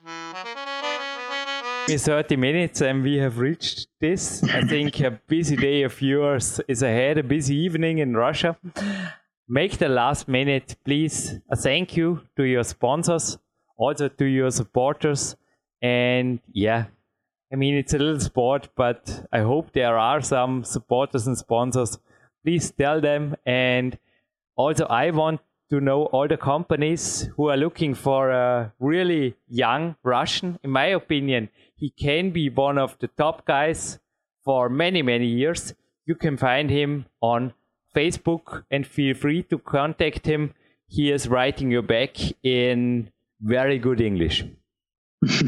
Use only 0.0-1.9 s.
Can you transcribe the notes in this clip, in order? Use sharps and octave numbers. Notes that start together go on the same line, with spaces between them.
E3
F#3
A#3
C#4
C#4
B3 D4
C#4
B3
C#4
C#4
B3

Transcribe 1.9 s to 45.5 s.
me 30 minutes and we have reached this. I think a busy day of yours is ahead, a busy evening in Russia make the last minute, please, a thank you to your sponsors, also to your supporters. And yeah, I mean, it's a little sport, but I hope there are some supporters and sponsors. Please tell them. And also, I want to know all the companies who are looking for a really young Russian. In my opinion, he can be one of the top guys for many, many years. You can find him on Facebook and feel free to contact him. He is writing you back in very good English.